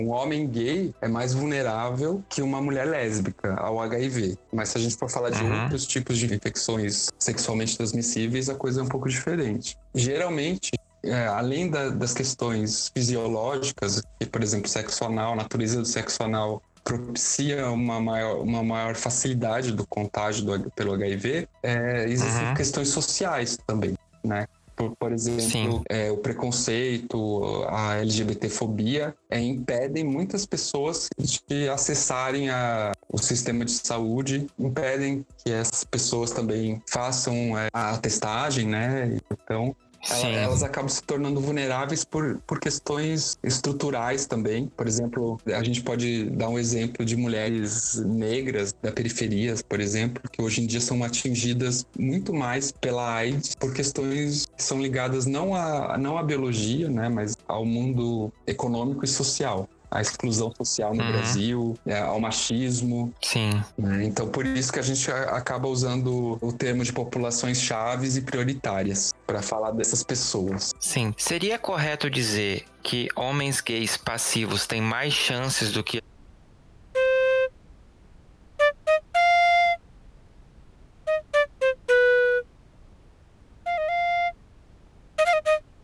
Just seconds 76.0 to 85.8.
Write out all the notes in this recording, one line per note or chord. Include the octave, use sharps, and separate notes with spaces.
C5
D5
D#5
F5
D#5
D5
C5
B4
F5
D#5
F5
D#5
F5
D#5
D#5